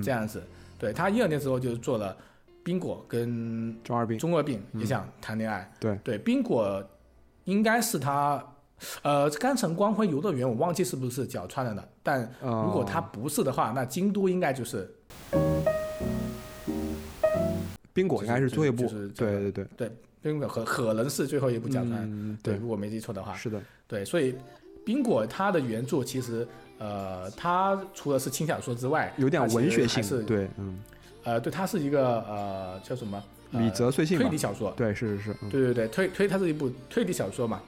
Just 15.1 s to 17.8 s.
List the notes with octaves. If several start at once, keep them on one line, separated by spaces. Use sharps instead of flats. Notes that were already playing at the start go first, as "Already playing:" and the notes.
E1 D#2 D#3 C#5
D#5
B1 B2 A3
D#2 D#3 A3
D#5
F#2 E3 A3 E5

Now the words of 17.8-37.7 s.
冰果应该是最后一部就是就是，这个对对对，冰果可可能是最后一部角川，嗯，对，对，如果没记错的话，是的，对，所以冰果他的原著其实，呃，他除了是轻小说之外，有点文学性，，对，嗯，呃，对，它是一个呃叫什么？呃李泽穗信嘛推理小说，对，是是是，嗯对对对，推推它是一部推理小说嘛。